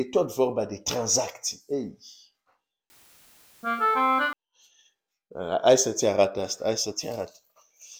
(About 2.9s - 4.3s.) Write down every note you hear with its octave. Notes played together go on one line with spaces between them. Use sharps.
A#3
A4
C4
D4